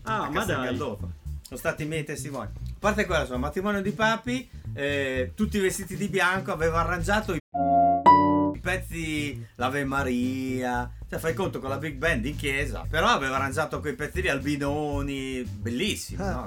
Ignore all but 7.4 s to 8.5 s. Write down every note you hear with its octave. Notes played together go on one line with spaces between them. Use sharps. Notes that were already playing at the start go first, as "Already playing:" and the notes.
F2 C#4 F5
F#2 D3 D4 B5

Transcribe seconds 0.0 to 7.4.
Ah, a ma dai. Gandolfo. Sono stati i miei testimoni. A parte quello, insomma, matrimonio di Papi, eh, tutti vestiti di bianco, aveva arrangiato i